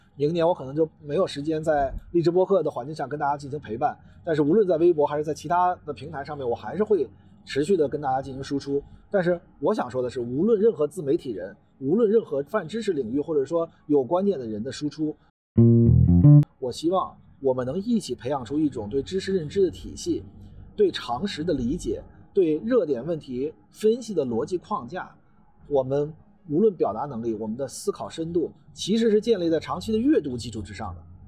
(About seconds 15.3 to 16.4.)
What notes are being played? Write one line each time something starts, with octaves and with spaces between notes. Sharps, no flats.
A#2
E1
F2
D3